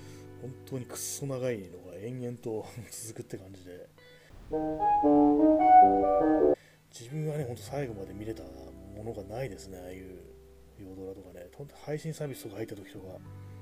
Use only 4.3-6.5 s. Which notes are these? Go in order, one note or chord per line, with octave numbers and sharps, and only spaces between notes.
D#3
G#5
D3
D#4
F#5
G2
D5
D#3
D2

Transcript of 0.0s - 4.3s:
本当にくっそ長いのが延々と 続くって感じで。